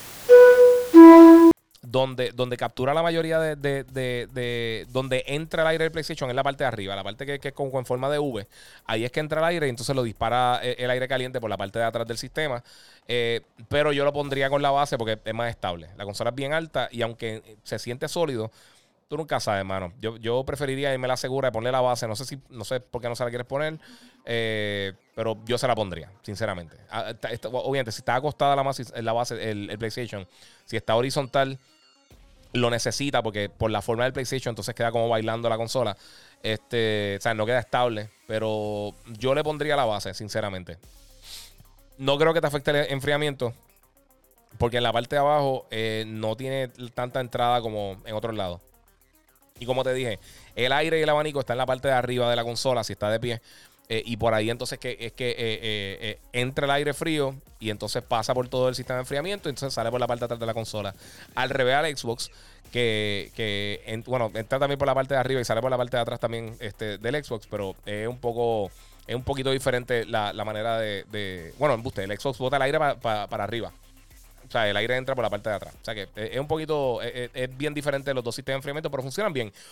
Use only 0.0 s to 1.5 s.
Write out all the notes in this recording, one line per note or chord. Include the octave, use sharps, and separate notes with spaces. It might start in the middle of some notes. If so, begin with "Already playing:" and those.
B4
E4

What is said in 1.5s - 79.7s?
donde, donde captura la mayoría de, de, de, donde entra el aire del PlayStation es la parte de arriba, la parte que, que es como en forma de V. Ahí es que entra el aire y entonces lo dispara el, el aire caliente por la parte de atrás del sistema. Eh, pero yo lo pondría con la base porque es más estable. La consola es bien alta y aunque se siente sólido, Tú nunca sabes, hermano. Yo, yo preferiría irme la segura y ponerle la base. No sé si, no sé por qué no se la quieres poner. Eh, pero yo se la pondría, sinceramente. Ah, obviamente, si está acostada la, la base, el, el, PlayStation, si está horizontal, lo necesita porque por la forma del PlayStation, entonces queda como bailando la consola. Este, o sea, no queda estable. Pero yo le pondría la base, sinceramente. No creo que te afecte el enfriamiento. Porque en la parte de abajo eh, no tiene tanta entrada como en otros lados. Y como te dije, el aire y el abanico está en la parte de arriba de la consola, si está de pie. Eh, y por ahí entonces que, es que eh, eh, entra el aire frío y entonces pasa por todo el sistema de enfriamiento y entonces sale por la parte de atrás de la consola. Al revés al Xbox, que, que en, bueno, entra también por la parte de arriba y sale por la parte de atrás también este, del Xbox, pero es un poco, es un poquito diferente la, la manera de, de, Bueno, embuste, el Xbox bota el aire pa, pa, para arriba. O sea, el aire entra por la parte de atrás. O sea que es un poquito, es, bien diferente los dos sistemas de enfriamiento, pero funcionan bien.